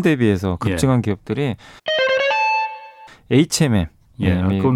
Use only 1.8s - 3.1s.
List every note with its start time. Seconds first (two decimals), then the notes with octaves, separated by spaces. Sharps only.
1.88 D#5
1.99 C5
2.09 C5
2.20 C#5
2.31 A5